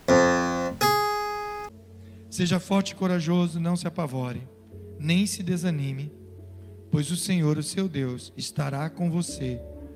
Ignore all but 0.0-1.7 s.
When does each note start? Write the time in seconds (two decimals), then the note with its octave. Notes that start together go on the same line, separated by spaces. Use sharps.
0.09 F2
0.81 G#4